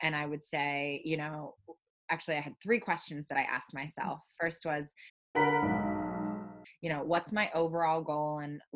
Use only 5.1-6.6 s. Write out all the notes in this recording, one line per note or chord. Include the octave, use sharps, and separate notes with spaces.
D3 A#4 F#5 B5 B6
B1 G#2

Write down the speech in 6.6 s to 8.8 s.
you know, what's my overall goal and